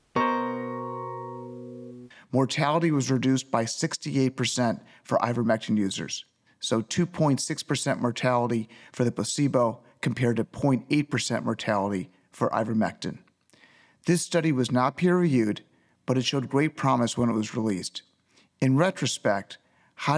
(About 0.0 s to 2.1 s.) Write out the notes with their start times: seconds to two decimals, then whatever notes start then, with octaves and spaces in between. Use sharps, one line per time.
0.16 B2 A#4 C5 A#5 C#6